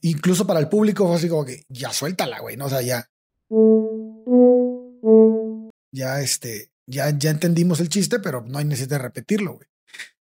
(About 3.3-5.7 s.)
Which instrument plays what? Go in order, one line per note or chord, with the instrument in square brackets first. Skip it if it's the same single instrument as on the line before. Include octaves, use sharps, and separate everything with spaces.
[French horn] A3
B3
A3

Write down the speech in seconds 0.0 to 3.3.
Incluso para el público fue así como que ya suéltala, güey. No, o sea, ya,